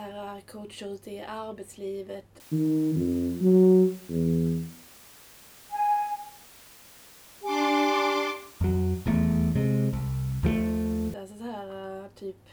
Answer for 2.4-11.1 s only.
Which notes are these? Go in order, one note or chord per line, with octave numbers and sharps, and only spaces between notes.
D#3
F2
F#3
E2
G#5
D4 G4 G#5 C6 D6
F2 F#3
D#1 E2 A3
C3 G#3
C2
D#2 F3 F#3 A3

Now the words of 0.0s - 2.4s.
här coacher ute i arbetslivet?